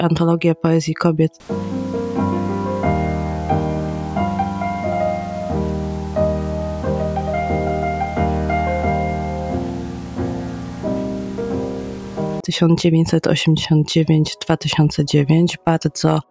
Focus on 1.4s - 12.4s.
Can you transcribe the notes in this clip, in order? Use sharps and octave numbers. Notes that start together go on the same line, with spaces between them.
G2 F3 A#3
C4
A#3
G2 F3 C4
F4
G4
C5
D#2 D#3 G3 F5
D#2 D#3 G3 G5
G2 F3 F5
G5
F5
G2 F3 D#5
F5
D#5
D#2 D#3 G3
D#2 D#3 G3 D#5
D#2 D#3 G3 C5
D#5
G5
D#5
F5
D#2 D#3 G3 G4
F5
F5
G5
D#2 D#3 G3 F5
F5
C5
D#2 D#3 G3 F5
C2 A#2 F3
C2 A#2 F3
C2 A#2 G3 D#4
A#3
C2 A#2 G3 C4
D#3 G3